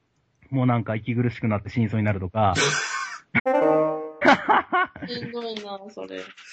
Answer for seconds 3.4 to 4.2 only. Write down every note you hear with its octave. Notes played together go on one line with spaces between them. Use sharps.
C4
D4
D#3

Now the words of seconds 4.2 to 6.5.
しんどいな、それ。